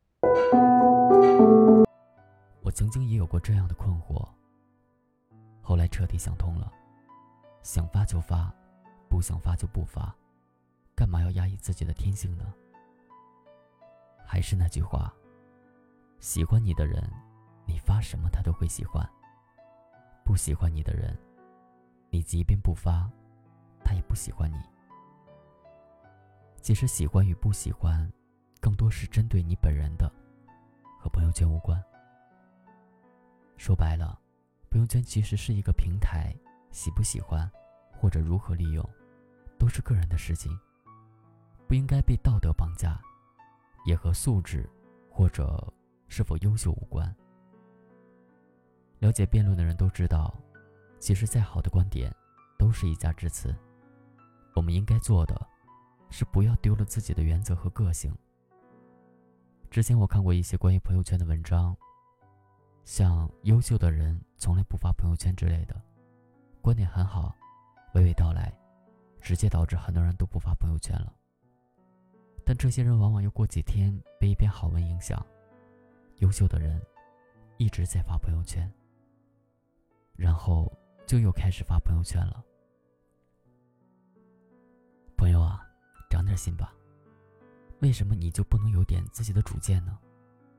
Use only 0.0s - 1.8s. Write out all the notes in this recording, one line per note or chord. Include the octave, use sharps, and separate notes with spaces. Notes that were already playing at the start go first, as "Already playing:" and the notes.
B4
B3
B3
G4
A3
A3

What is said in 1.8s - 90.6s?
我曾经也有过这样的困惑，后来彻底想通了：想发就发，不想发就不发，干嘛要压抑自己的天性呢？还是那句话，喜欢你的人，你发什么他都会喜欢。不喜欢你的人，你即便不发，他也不喜欢你。其实喜欢与不喜欢，更多是针对你本人的，和朋友圈无关。说白了，朋友圈其实是一个平台，喜不喜欢，或者如何利用，都是个人的事情，不应该被道德绑架，也和素质或者是否优秀无关。了解辩论的人都知道，其实再好的观点，都是一家之词。我们应该做的，是不要丢了自己的原则和个性。之前我看过一些关于朋友圈的文章，像“优秀的人从来不发朋友圈”之类的，观点很好，娓娓道来，直接导致很多人都不发朋友圈了。但这些人往往又过几天被一篇好文影响，优秀的人一直在发朋友圈。然后就又开始发朋友圈了。朋友啊，长点心吧。为什么你就不能有点自己的主见呢？